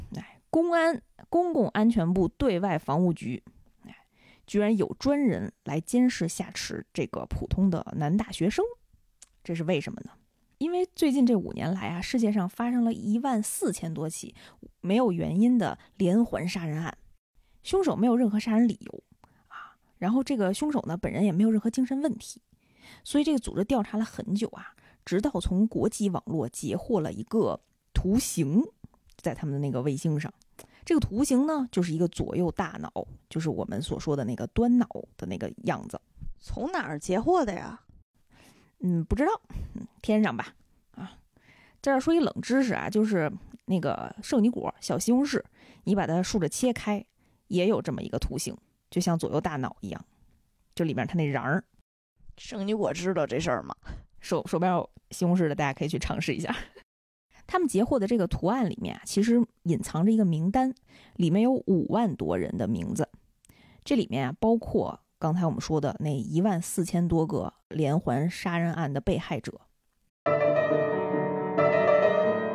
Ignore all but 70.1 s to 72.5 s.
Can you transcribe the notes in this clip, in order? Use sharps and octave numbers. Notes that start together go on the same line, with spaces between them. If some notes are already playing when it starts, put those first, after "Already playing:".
D3 D5 E5
D5
D3
D#5
D3
F#3
D3
F#3
D3 D5 E5
D#5
F#3
D5
G#3 D#5
A2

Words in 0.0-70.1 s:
哎，公安公共安全部对外防务局，哎，居然有专人来监视夏池这个普通的男大学生，这是为什么呢？因为最近这五年来啊，世界上发生了一万四千多起没有原因的连环杀人案，凶手没有任何杀人理由啊，然后这个凶手呢本人也没有任何精神问题，所以这个组织调查了很久啊，直到从国际网络截获了一个图形，在他们的那个卫星上，这个图形呢就是一个左右大脑，就是我们所说的那个端脑的那个样子。从哪儿截获的呀？嗯，不知道，嗯，天上吧，啊，这儿说一冷知识啊，就是那个圣女果小西红柿，你把它竖着切开，也有这么一个图形，就像左右大脑一样，就里面它那瓤儿，圣女果知道这事儿吗？手手边有西红柿的，大家可以去尝试一下。他们截获的这个图案里面啊，其实隐藏着一个名单，里面有五万多人的名字，这里面啊包括刚才我们说的那一万四千多个连环杀人案的被害者，